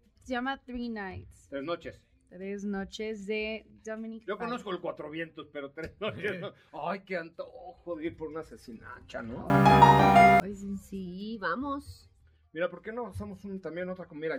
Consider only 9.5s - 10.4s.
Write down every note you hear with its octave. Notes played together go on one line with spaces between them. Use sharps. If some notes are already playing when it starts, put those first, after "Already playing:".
Already playing: C#2 C#3 G3
C#2 G#5
A#5
C#3 G3 G5
F5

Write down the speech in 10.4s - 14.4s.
Ay, sí. Sí, vamos. Mira, ¿por qué no hacemos un- también otra comida?